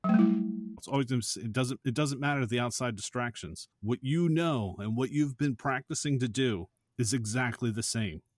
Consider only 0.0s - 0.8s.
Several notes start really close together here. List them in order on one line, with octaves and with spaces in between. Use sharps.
F#3 A3 G3 E4